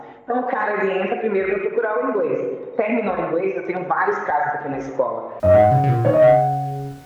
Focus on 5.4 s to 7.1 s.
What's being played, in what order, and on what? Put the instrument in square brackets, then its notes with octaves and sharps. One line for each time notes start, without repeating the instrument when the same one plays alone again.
[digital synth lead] F#2 [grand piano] D#5
[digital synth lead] G#2 [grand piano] F#5
[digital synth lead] C#3
C#3
A#2
[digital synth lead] D#3 [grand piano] C#5
[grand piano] D#5
[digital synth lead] C#3 [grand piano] F#5